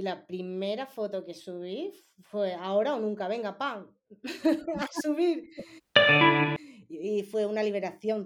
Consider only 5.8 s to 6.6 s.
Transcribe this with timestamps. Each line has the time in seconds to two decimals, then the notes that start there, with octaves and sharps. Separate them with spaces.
5.96 D5
6.09 D3
6.21 E4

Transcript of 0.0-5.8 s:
la primera foto que subí fue ahora o nunca, venga, ¡pam! a subir.